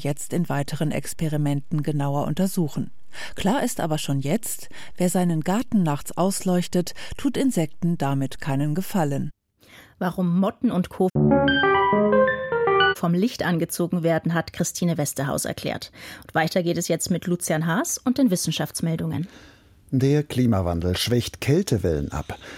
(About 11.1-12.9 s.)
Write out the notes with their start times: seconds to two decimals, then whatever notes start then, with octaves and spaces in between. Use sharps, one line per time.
11.15 D2
11.31 C#4
11.48 G6
11.63 G4
11.74 B5
11.93 G#3
12.12 C5
12.28 A6
12.52 A#4
12.67 G4
12.80 F#6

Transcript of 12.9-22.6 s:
vom Licht angezogen werden, hat Christine Westerhaus erklärt. Und weiter geht es jetzt mit Lucian Haas und den Wissenschaftsmeldungen. Der Klimawandel schwächt Kältewellen ab.